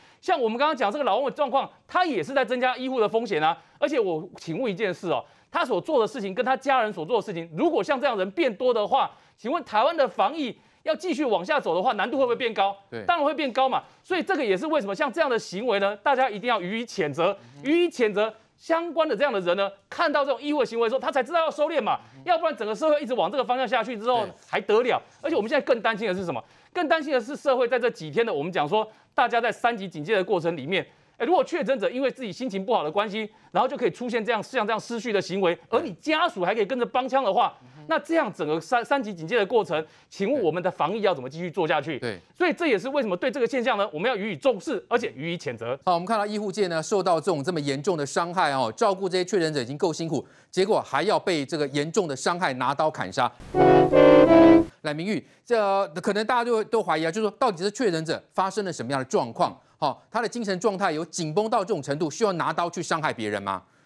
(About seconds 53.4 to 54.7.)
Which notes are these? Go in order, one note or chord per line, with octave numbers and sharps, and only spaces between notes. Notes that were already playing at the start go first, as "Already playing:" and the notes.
C#3 E3 F#4
D#3 D4 D#4 F#4 C5
G#2 C#3 E4